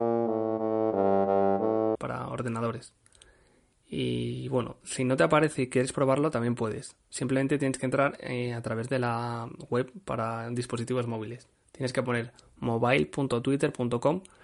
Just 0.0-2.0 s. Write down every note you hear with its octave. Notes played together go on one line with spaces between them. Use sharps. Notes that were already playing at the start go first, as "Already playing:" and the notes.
Already playing: A#2
A2
A2
G2
G2
A2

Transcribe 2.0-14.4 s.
para ordenadores. Y bueno, si no te aparece y quieres probarlo, también puedes. Simplemente tienes que entrar eh, a través de la web para dispositivos móviles. Tienes que poner mobile.twitter.com